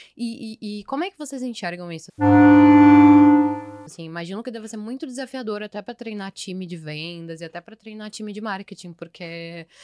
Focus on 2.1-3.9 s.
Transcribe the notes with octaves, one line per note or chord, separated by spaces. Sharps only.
G#2 D4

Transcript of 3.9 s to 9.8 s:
Assim, imagino que deve ser muito desafiador até para treinar time de vendas e até para treinar time de marketing, porque